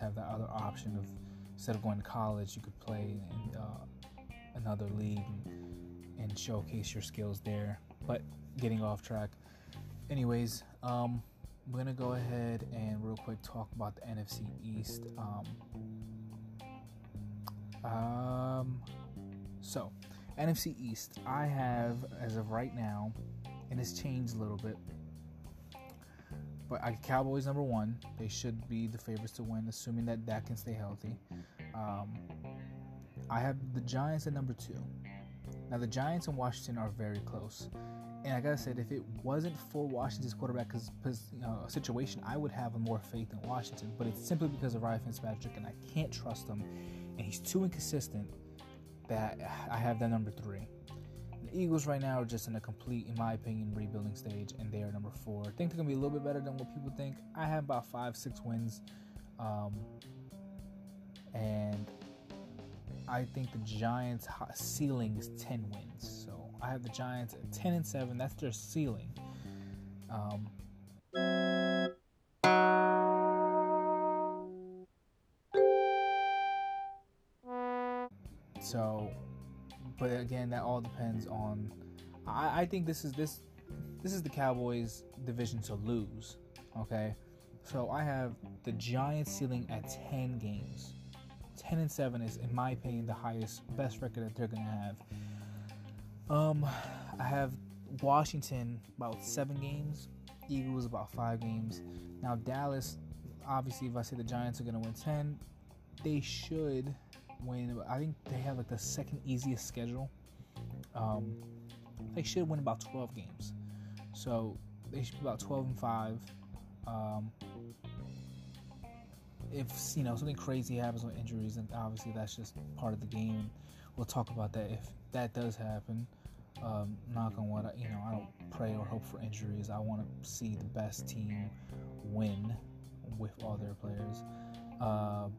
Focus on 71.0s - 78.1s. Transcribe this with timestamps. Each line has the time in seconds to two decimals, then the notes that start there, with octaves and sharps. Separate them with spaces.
71.15 F#3 C4 E5 G#6
72.44 F#3 D#4
75.54 G4 A4 C5 G5
77.46 B3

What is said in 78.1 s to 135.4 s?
so, but again, that all depends on. I, I think this is this this is the Cowboys division to lose. Okay. So I have the Giants ceiling at 10 games. 10 and 7 is, in my opinion, the highest, best record that they're to have. Um, I have Washington about seven games, Eagles about five games. Now, Dallas, obviously, if I say the Giants are to win 10, they should win. I think they have like the second easiest schedule. Um, they should win about 12 games. So they should be about 12 and 5. Um, if you know something crazy happens with injuries, and obviously that's just part of the game. We'll talk about that if that does happen. Um, knock on wood, you know, I don't pray or hope for injuries. I want to see the best team win with all their players. Uh,